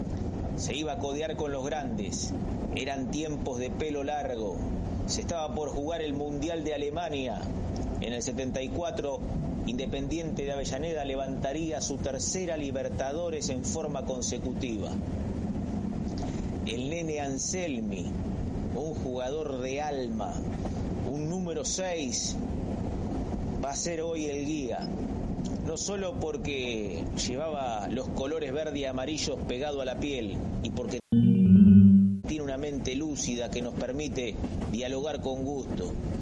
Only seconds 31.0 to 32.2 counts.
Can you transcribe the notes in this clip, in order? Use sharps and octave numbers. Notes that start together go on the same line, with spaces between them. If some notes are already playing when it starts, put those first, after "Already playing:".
A#2 A#3
F#3
F#3
G2 G3
G#2 G#3
G2 G3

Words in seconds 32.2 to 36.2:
tiene una mente lúcida que nos permite dialogar con gusto.